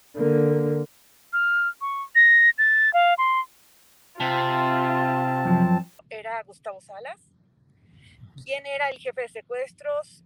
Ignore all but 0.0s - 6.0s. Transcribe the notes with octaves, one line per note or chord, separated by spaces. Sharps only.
D3 A#3
F6
C#6
A#6
A6
F5
C6
C3 C4 F4 A5
F#2 F3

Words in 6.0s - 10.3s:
Era Gustavo Salas. ¿Quién era el jefe de secuestros?